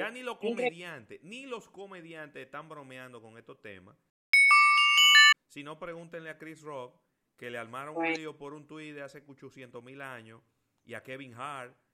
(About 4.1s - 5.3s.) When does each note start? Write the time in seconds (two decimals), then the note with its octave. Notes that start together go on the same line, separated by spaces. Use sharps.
4.33 C#7
4.51 D6
4.78 F7
4.98 F#7
5.15 A6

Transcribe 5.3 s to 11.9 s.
Si no, pregúntenle a Chris Rock, que le armaron un lío por un tuit de hace 800 mil años, y a Kevin Hart,